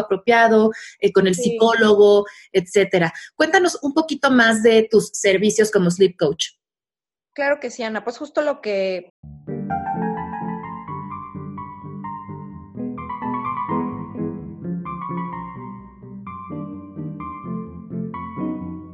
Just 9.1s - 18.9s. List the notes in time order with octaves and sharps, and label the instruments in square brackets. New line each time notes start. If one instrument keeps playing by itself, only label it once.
[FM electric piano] D2
D3 G3 A#3
E2 F5 G5
G5 A5
C#3 F3 A3
G#5 A#5
E2 A5 B5
G#5 A#5
C#3 F3 A3
A5 B5
G1 A#5 C6
F#2 D3 G3 B5 C#6
G1 C6 D6
F#2 D3 G3
G#1 B5 C#6
G2 D3 G3
G#1 A#5 C6
G2 D3 G3
E2
B2 G#3 B3
E2 C6 D6
B5 C#6
B2 G#3 B3 A5 B5
B5 C#6
G#1 C6 D6
B5 C#6
G2 E3 G#3 B3 A#5 C6
G#1
G2 E3 G#3 B3
D2
C#3 F3
D2 C6 D6
B5 C#6
C#3 F3
B5 C#6
B1 A#5 C6
B2 G3
B1
B2 G3
F#2 C6 D6
D#3 G3 A#3 D4
F#2
D#3 G3 A#3 D4
E2 C6 D6
C3 F3 A3
E2
C3 F3 A3
F2 B5 C#6
C#3 F#3 B3 D#4
F2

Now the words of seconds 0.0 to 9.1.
apropiado, eh, con el psicólogo, etcétera. Cuéntanos un poquito más de tus servicios como sleep coach. Claro que sí, Ana. Pues justo lo que,